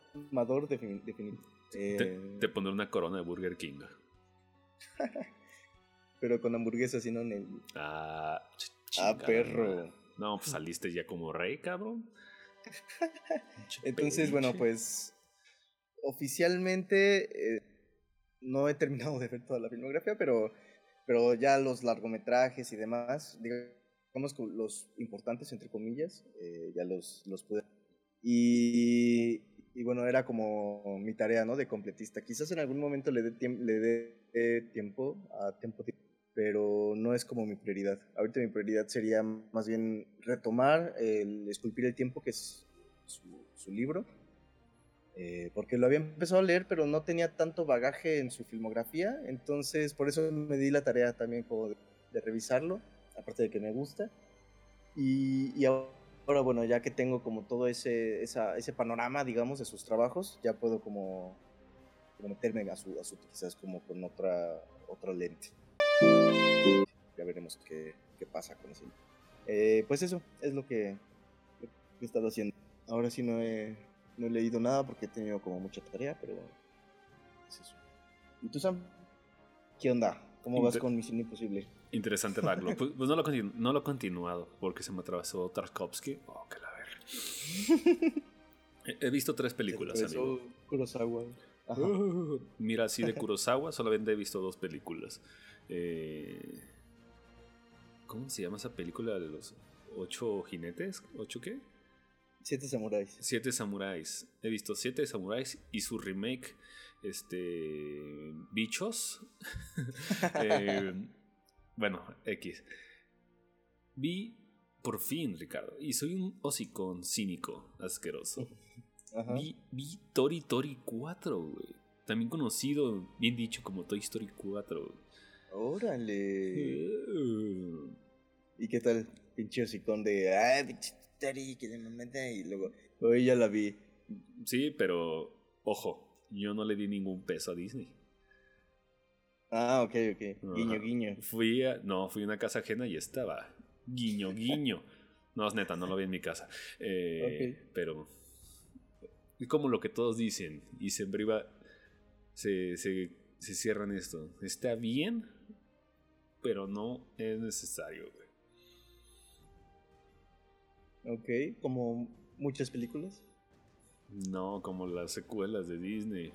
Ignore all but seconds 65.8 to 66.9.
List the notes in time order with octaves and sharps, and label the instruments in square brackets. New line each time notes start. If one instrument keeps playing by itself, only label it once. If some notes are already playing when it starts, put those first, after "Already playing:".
Already playing: [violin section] D5
[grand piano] E3 A3 C4 E4 G4
[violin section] C5
[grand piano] G3 D4 G4 B4